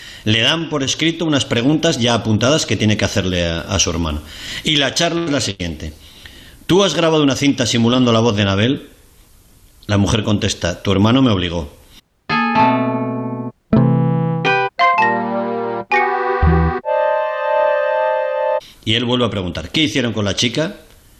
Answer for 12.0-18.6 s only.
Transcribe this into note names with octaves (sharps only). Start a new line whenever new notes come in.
A#3 G#4 A4 G#5 A6
B2 A3 C4 A5
C3 E3 A3
G4 B4
C5 F5 C6 C7
A#2 G3 A#3 A5 A#6
B3 F#4 G4 G#5 A#6 C#7
D#2 E3
C5 D5 D#5 A5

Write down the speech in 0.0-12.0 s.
Le dan por escrito unas preguntas ya apuntadas que tiene que hacerle a, su hermano. Y la charla es la siguiente. ¿Tú has grabado una cinta simulando la voz de Nabel? La mujer contesta, tu hermano me obligó.